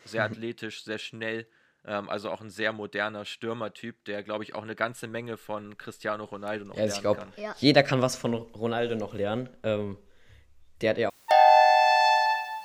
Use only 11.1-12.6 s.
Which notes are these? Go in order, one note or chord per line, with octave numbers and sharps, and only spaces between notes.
D#5 F#5 G5 A5